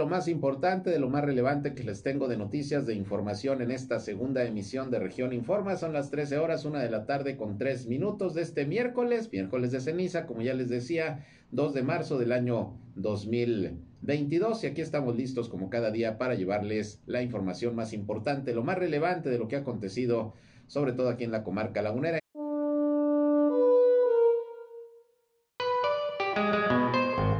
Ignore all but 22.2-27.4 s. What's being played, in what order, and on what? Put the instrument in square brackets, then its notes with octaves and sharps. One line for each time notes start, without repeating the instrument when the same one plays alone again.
[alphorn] D4
B4
A#4
[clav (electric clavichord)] B4
D5
G4
G#3
G#3
B2
C5
G#1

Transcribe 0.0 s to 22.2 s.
lo más importante, de lo más relevante que les tengo de noticias, de información en esta segunda emisión de Región Informa. Son las 13 horas, una de la tarde con tres minutos de este miércoles, miércoles de ceniza, como ya les decía, 2 de marzo del año 2022. Y aquí estamos listos como cada día para llevarles la información más importante, lo más relevante de lo que ha acontecido sobre todo aquí en la comarca lagunera,